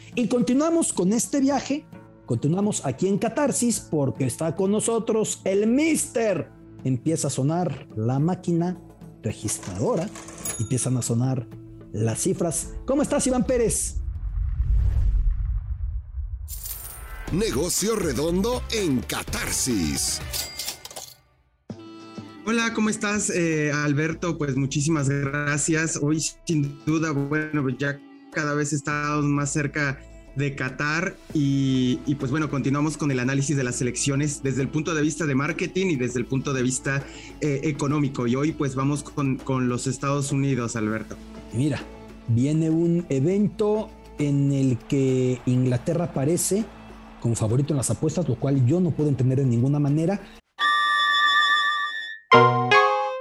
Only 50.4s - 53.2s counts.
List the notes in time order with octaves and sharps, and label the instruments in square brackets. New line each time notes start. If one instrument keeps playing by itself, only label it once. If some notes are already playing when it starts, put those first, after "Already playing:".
[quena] D6 [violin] A6 A#6
[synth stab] B2 A#4 C6 [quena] F#5
[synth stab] G#4 C#6 [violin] C5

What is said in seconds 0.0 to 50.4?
Y continuamos con este viaje. Continuamos aquí en Catarsis porque está con nosotros el Mister empieza a sonar la máquina registradora, empiezan a sonar las cifras. ¿Cómo estás, Iván Pérez? Negocio redondo en Catarsis. Hola, ¿cómo estás, eh, Alberto? Pues muchísimas gracias. Hoy, sin duda, bueno, ya cada vez estamos más cerca de Qatar y, pues bueno, continuamos con el análisis de las elecciones desde el punto de vista de marketing y desde el punto de vista eh, económico. Y hoy pues vamos con, con los Estados Unidos, Alberto. Mira, viene un evento en el que Inglaterra aparece como favorito en las apuestas, lo cual yo no puedo entender de ninguna manera,